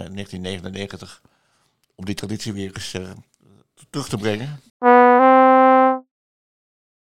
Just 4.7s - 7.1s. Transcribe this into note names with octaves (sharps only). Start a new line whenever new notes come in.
B3
C4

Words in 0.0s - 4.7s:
1999 om die traditie weer eens terug te brengen.